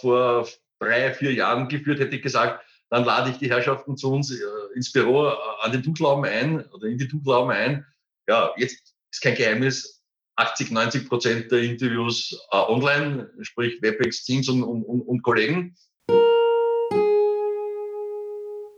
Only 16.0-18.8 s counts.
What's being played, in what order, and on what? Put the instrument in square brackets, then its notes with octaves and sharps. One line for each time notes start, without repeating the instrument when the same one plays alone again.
[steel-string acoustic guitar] A#4
G#4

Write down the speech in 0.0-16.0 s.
vor drei, vier Jahren geführt, hätte ich gesagt, dann lade ich die Herrschaften zu uns äh, ins Büro äh, an den Tuchlauben ein oder in die Tuchlauben ein. Ja, jetzt ist kein Geheimnis, 80, 90 Prozent der Interviews äh, online, sprich WebEx, Teams und, und, und Kollegen.